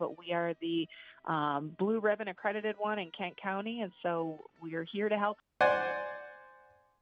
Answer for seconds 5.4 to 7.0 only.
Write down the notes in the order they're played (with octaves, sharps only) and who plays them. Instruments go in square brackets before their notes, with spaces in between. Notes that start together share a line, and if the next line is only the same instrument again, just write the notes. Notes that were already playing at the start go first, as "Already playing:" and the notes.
[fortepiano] C5 D5 F#5 G#5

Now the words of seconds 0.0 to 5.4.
But we are the um, blue ribbon accredited one in Kent County, and so we are here to help